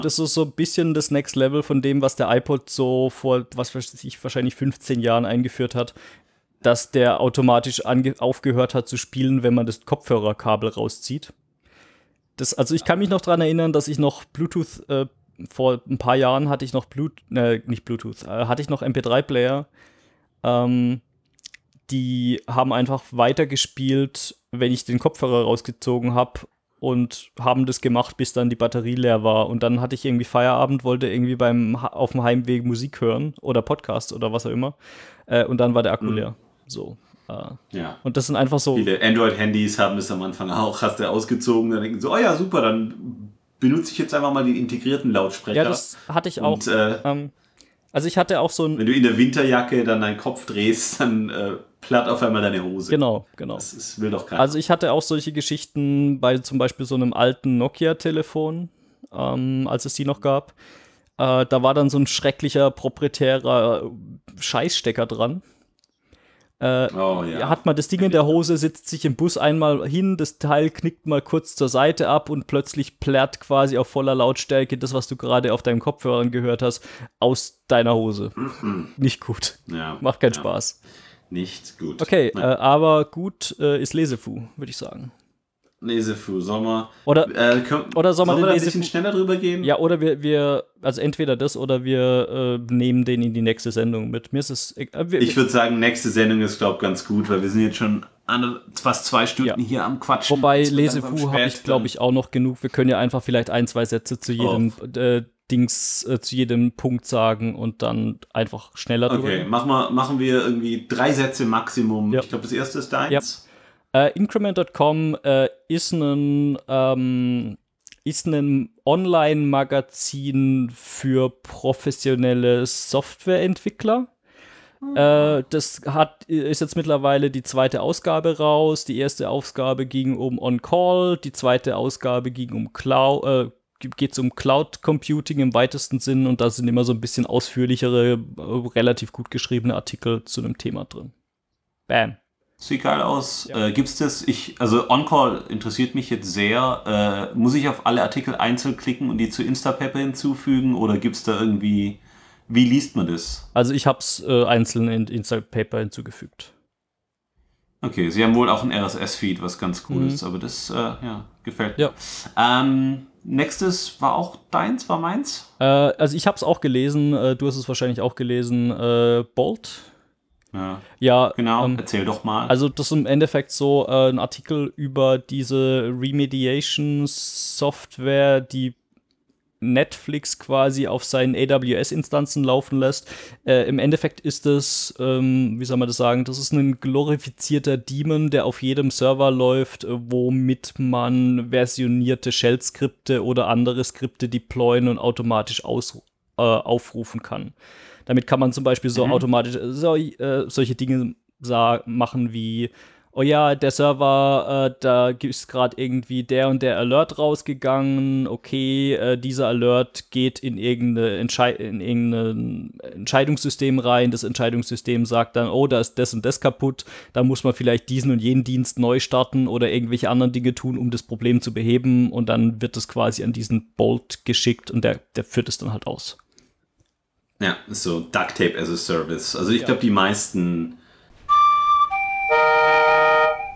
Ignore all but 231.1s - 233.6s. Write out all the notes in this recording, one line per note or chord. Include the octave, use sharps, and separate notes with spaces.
D6
G5
A#4 D#5